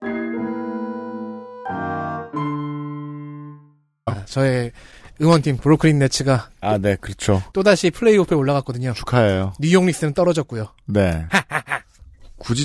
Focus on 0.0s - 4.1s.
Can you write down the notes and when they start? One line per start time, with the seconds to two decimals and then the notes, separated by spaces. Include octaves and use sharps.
0.02 A#3 B3 E4 G4 D#5 G#6 C7
0.33 A2 A#4 B4
1.65 F#2 D#3 A#3 A#4 G5 G6
2.33 D3 C6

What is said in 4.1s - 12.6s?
아, 저의 응원팀 브로클린 네츠가 아, 네, 그렇죠. 또 다시 플레이오프에 올라갔거든요. 축하해요. 뉴욕 닉스는 떨어졌고요. 네. 굳이